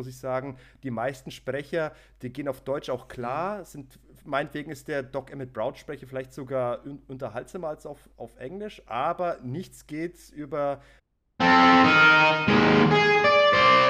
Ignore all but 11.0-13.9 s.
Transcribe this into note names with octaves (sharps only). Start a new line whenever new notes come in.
C4 A4
D#4 A#4
D#2 G#3
G#4
D5
C5 D5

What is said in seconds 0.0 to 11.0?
muss ich sagen, die meisten Sprecher, die gehen auf Deutsch auch klar, sind meinetwegen ist der Doc Emmett Brown Sprecher vielleicht sogar un unterhaltsamer als auf, auf Englisch, aber nichts geht über